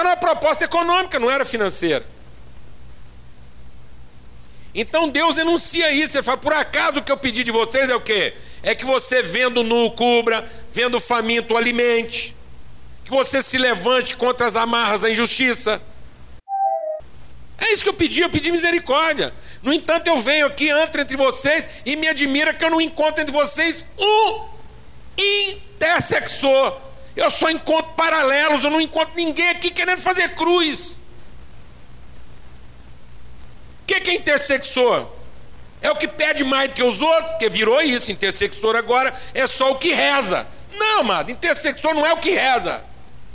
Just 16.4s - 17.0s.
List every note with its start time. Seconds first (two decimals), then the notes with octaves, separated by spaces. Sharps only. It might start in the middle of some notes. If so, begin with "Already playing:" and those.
16.49 G5
16.64 E5
16.80 D#5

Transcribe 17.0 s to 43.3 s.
É isso que eu pedi, eu pedi misericórdia. No entanto, eu venho aqui, entro entre vocês e me admira que eu não encontro entre vocês um intersexor. Eu só encontro paralelos, eu não encontro ninguém aqui querendo fazer cruz. O que, que é intersexor? É o que pede mais do que os outros, porque virou isso. Intersexor agora é só o que reza. Não, amado, intersexor não é o que reza.